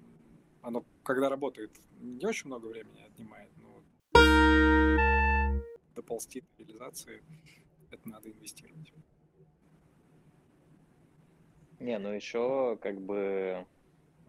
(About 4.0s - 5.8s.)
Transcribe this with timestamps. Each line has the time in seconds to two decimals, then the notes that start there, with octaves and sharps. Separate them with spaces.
4.15 C#2 D#4 A#4
4.98 A5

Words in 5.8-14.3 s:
доползти до реализации, это надо инвестировать. Не, ну еще как бы